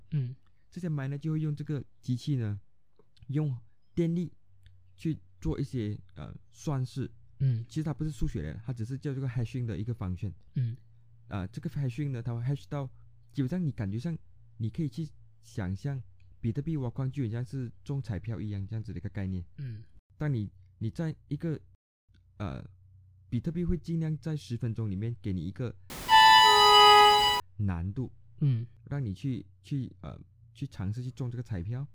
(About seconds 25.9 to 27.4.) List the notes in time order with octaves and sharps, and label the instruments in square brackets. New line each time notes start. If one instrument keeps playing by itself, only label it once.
[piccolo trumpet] A5 [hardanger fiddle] B5
[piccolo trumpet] G#4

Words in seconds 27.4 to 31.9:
难度，嗯让你去去呃去尝试去中这个彩票。